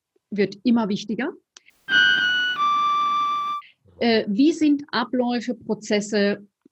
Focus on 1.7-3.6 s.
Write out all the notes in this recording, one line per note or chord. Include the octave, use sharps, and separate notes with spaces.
F#6 G6
F#6
D6